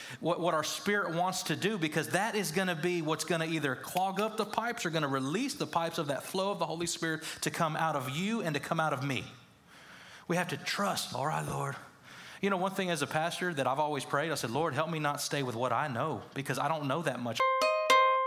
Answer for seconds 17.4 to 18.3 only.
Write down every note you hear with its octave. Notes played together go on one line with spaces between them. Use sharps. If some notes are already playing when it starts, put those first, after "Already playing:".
Already playing: C5
D#5
C5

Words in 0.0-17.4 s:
what, what our spirit wants to do because that is going to be what's going to either clog up the pipes or going to release the pipes of that flow of the Holy Spirit to come out of you and to come out of me. We have to trust, all right, Lord. You know, one thing as a pastor that I've always prayed, I said, Lord, help me not stay with what I know because I don't know that much.